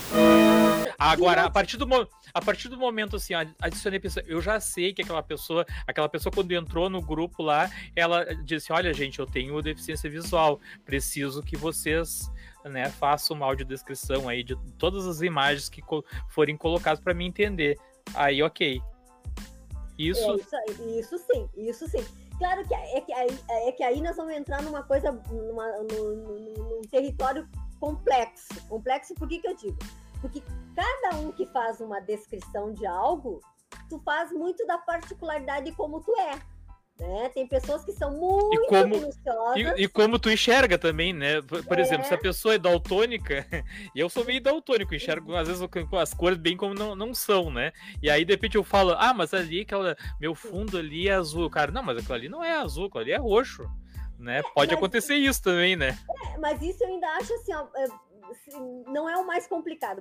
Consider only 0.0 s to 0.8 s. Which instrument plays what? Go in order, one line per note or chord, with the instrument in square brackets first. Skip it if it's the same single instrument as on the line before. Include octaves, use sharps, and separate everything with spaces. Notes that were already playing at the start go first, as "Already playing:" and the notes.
[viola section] E3 E4 D#5 [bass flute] A3